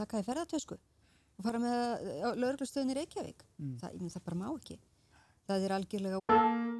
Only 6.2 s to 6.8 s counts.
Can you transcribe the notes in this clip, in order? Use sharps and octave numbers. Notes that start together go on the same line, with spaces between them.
A#3 A4